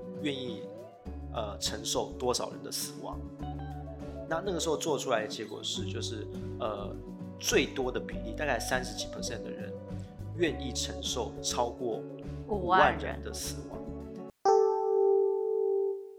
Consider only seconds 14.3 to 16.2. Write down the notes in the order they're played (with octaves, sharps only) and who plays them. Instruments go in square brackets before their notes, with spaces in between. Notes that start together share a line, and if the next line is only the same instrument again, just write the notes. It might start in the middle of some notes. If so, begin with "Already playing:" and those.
[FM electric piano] G4 A4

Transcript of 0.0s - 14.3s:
愿意。呃，承受多少人的死亡？那那个时候做出来的结果是，就是呃，最多的比例大概三十几 percent 的人 愿意承受超过五万人的死亡。